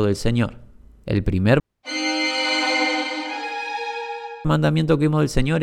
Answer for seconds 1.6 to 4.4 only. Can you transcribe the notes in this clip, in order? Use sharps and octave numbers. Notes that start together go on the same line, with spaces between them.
C4 D#4 G5 F#6 C7 D7
A#4 G#5